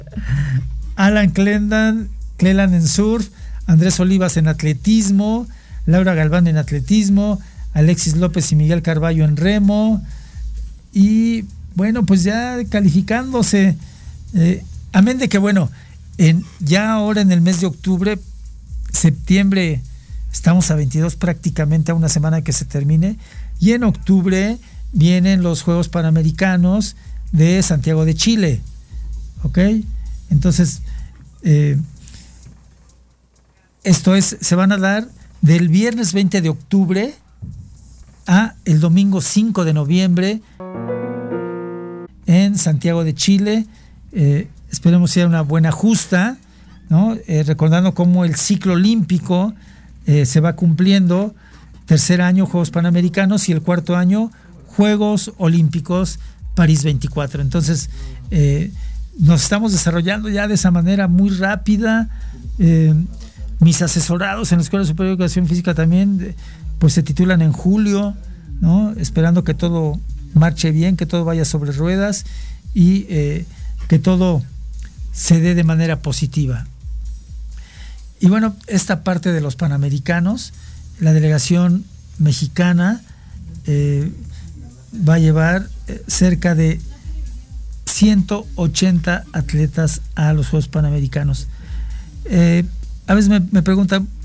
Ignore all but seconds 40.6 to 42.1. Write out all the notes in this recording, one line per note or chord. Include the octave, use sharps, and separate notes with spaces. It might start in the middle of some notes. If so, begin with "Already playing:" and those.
Already playing: F#3 C#5
A#2
B4
B3
F3 A#4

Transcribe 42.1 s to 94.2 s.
en Santiago de Chile. Eh, esperemos sea una buena justa, ¿no? Eh, recordando cómo el ciclo olímpico eh, se va cumpliendo. Tercer año Juegos Panamericanos y el cuarto año Juegos Olímpicos París 24. Entonces, nos estamos desarrollando ya de esa manera muy rápida. Mis asesorados en la Escuela Superior de Educación Física también, pues se titulan en julio, ¿no? Esperando que todo marche bien, que todo vaya sobre ruedas y eh, que todo se dé de manera positiva. Y bueno, esta parte de los Panamericanos, la delegación mexicana eh, va a llevar eh, cerca de 180 atletas a los Juegos Panamericanos. A veces me, preguntan,